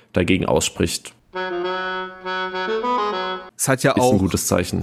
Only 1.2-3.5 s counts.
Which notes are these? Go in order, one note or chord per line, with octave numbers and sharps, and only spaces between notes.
F#3
F3
F#3
F#3
F#3
A3
B3
G#3
F#3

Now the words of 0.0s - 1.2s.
dagegen ausspricht.